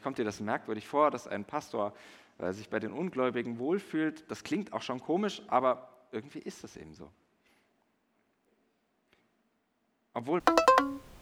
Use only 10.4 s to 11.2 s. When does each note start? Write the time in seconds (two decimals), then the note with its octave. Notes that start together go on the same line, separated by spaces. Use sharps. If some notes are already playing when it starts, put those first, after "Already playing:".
10.47 E4
10.57 E5
10.68 C5
10.78 C#4